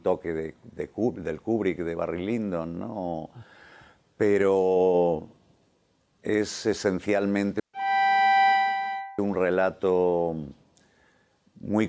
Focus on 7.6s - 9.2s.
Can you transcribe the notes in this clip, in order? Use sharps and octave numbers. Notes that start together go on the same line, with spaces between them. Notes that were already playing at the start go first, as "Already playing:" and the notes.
G5 B5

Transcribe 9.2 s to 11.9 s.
un relato muy